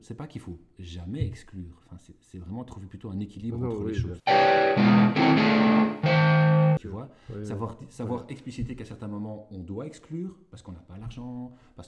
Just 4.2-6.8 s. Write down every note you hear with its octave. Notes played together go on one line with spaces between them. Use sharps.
G4 B4 C#5 D5 G5
B2 G#3 B3 D#4 F4
D#3 F#3 C4 D#4 E4 A4
A3 D4 F4 G#4 A4
D#3 C5